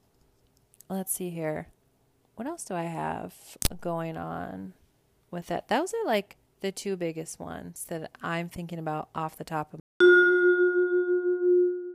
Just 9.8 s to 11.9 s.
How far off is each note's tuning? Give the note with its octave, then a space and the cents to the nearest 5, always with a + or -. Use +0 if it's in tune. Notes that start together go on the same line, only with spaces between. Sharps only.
F4 +45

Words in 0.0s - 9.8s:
let's see here. What else do I have going on with that? Those are like the two biggest ones that I'm thinking about off the top of